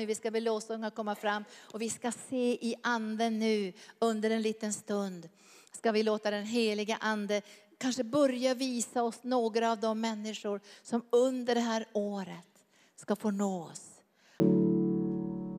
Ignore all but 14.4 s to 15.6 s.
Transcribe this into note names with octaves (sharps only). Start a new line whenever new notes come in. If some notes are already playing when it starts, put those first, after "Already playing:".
Already playing: D3 F#3 A3 E4